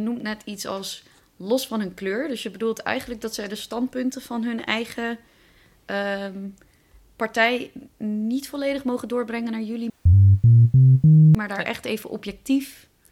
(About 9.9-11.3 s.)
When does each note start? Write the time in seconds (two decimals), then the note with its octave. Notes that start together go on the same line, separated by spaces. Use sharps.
10.05 F2
10.13 G2
10.44 A#2
10.74 C3
11.04 D#3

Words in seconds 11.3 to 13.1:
maar daar echt even objectief